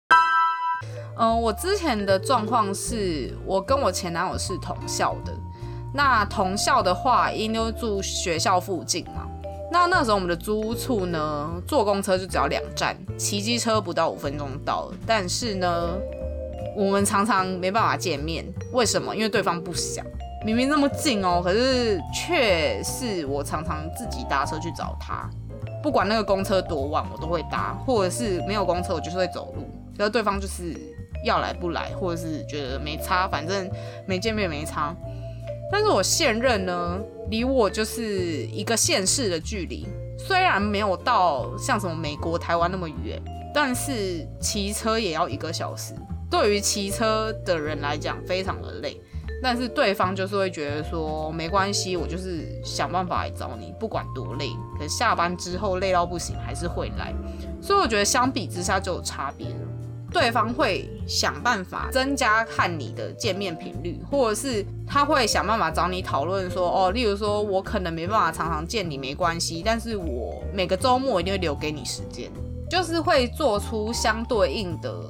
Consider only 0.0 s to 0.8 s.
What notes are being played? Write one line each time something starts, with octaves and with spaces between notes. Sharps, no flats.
B5 E6 G6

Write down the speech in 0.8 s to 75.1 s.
嗯，我之前的状况是我跟我前男友是同校的，那同校的话，因为住学校附近嘛，那那时候我们的租屋处呢，坐公车就只要两站，骑机车不到五分钟到。但是呢，我们常常没办法见面，为什么？因为对方不想，明明那么近哦，可是却是我常常自己搭车去找他，不管那个公车多晚，我都会搭，或者是没有公车，我就是会走路，可是对方就是。要来不来，或者是觉得没差，反正没见面没差。但是我现任呢，离我就是一个县市的距离，虽然没有到像什么美国、台湾那么远，但是骑车也要一个小时。对于骑车的人来讲，非常的累。但是对方就是会觉得说，没关系，我就是想办法来找你，不管多累，可下班之后累到不行，还是会来。所以我觉得相比之下就有差别了。对方会想办法增加和你的见面频率，或者是他会想办法找你讨论说，哦，例如说我可能没办法常常见你，没关系，但是我每个周末一定会留给你时间，就是会做出相对应的